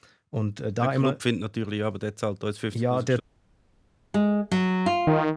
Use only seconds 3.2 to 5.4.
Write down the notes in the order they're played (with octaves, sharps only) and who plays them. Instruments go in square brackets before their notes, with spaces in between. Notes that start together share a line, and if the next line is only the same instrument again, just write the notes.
[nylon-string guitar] G#3
F#3
F4
[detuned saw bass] D#3